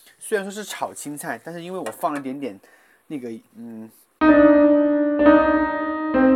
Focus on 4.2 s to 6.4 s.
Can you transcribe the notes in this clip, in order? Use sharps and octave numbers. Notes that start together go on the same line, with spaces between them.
D#4
D4
D4
D#4
C4